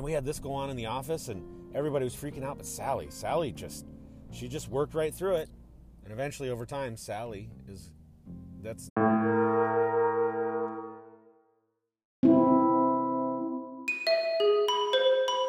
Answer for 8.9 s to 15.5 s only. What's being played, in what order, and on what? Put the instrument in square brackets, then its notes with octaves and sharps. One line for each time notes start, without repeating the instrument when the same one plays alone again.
[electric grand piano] A2
[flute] A#4
[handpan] C4 E4
[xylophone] D#7
E5
G#4
B5
C5
B5